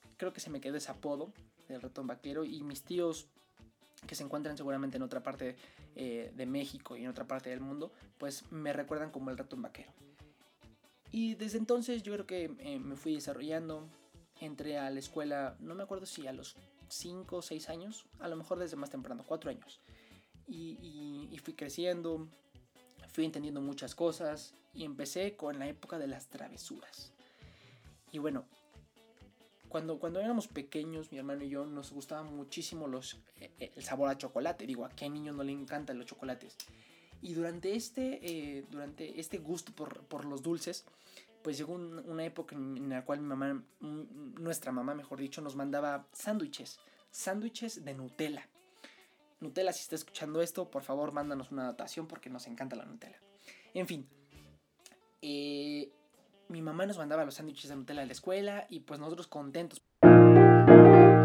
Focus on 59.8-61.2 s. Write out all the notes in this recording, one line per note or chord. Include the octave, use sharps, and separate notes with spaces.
A#2 F3 A#3 D#4 F4
G4
A#2 F3 A#3 D#4 F4 G#4
G4
F4
G4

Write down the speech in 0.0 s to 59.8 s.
creo que se me quedó ese apodo del ratón vaquero y mis tíos que se encuentran seguramente en otra parte eh, de México y en otra parte del mundo, pues me recuerdan como el ratón vaquero. Y desde entonces yo creo que eh, me fui desarrollando, entré a la escuela, no me acuerdo si a los 5 o 6 años, a lo mejor desde más temprano, 4 años. Y, fui creciendo, fui entendiendo muchas cosas y empecé con la época de las travesuras. Y bueno, cuando, cuando éramos pequeños, mi hermano y yo, nos gustaba muchísimo los, eh, eh, el sabor a chocolate. Digo, ¿a qué niño no le encantan los chocolates? Y durante este, eh, durante este gusto por, por los dulces, pues llegó una época en la cual mamá, nuestra mamá mejor dicho, nos mandaba sándwiches, sándwiches de Nutella. Nutella, si está escuchando esto, por favor, mándanos una anotación porque nos encanta la Nutella. En fin, eh, mi mamá nos mandaba los sándwiches de Nutella a la escuela y pues nosotros contentos